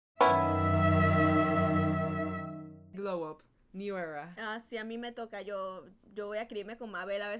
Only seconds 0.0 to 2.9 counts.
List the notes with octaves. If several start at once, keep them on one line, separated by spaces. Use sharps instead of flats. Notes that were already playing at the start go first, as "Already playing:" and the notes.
F#2 D#3 B3 C#4 E4 E5